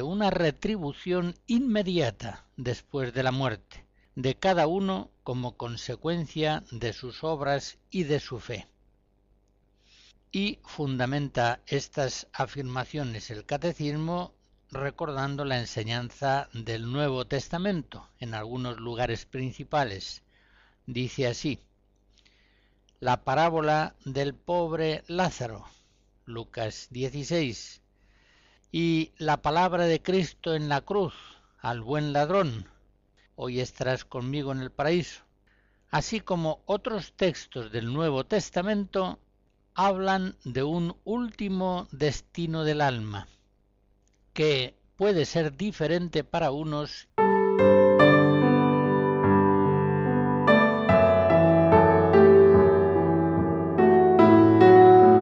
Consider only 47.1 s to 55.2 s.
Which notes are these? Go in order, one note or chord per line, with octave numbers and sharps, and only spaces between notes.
G3 A4
G2 C5
D3 D5
B3
G3
G2
D3
B3
A3 D5
F#2 E5
E3 E5
F#2 A4
A3 G4
F#2
E3
F#2
A3 F#4
A2 E4
F#3 F#4
A2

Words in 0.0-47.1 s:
una retribución inmediata después de la muerte de cada uno como consecuencia de sus obras y de su fe. Y fundamenta estas afirmaciones el catecismo recordando la enseñanza del Nuevo Testamento en algunos lugares principales. Dice así, la parábola del pobre Lázaro, Lucas 16, y la palabra de Cristo en la cruz al buen ladrón, hoy estarás conmigo en el paraíso, así como otros textos del Nuevo Testamento hablan de un último destino del alma, que puede ser diferente para unos